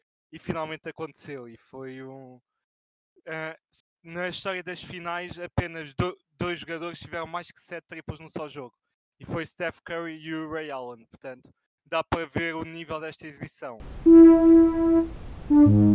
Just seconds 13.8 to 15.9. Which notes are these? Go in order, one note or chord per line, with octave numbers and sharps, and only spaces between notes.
E4
D4
G#2